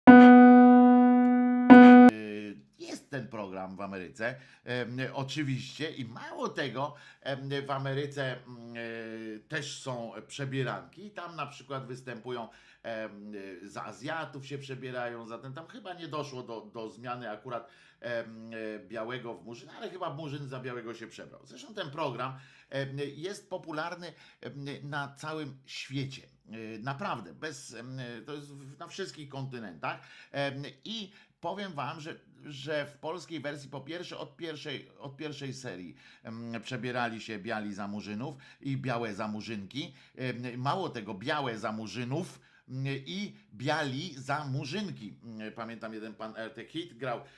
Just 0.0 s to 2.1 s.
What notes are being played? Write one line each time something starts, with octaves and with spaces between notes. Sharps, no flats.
B3
B3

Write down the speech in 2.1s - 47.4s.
Jest ten program w Ameryce, e, oczywiście, i mało tego, e, w Ameryce e, też są przebieranki. I Tam na przykład występują e, za Azjatów się przebierają, zatem tam chyba nie doszło do, do zmiany akurat e, białego w Murzyn, ale chyba Murzyn za białego się przebrał. Zresztą ten program jest popularny na całym świecie. E, Naprawdę, bez, em, to jest na wszystkich kontynentach. I powiem wam, że, że w polskiej wersji po pierwsze od pierwszej, od pierwszej serii przebierali się biali za murzynów i białe za murzynki. Mało tego, białe za murzynów i biali za murzynki. Pamiętam jeden pan RT Hit grał,